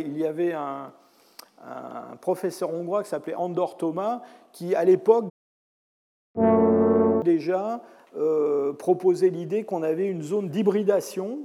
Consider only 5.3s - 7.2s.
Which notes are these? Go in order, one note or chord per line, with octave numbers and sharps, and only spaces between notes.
F#2 A#2 A3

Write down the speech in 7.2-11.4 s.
déjà euh, proposait l'idée qu'on avait une zone d'hybridation